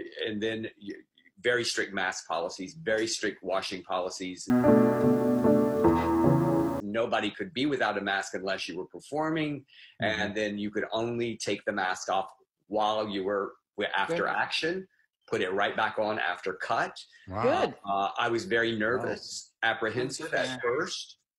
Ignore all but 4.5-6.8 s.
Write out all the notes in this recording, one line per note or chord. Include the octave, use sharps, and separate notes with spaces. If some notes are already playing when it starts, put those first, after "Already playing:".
Already playing: B2
A3 D4
B2
A3 D4
E2
C#3 E3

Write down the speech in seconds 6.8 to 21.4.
Nobody could be without a mask unless you were performing, Mm-hmm. and then you could only take the mask off while you were we- after Good. action, put it right back on after cut. Wow. Good. Uh, I was very nervous, apprehensive at first.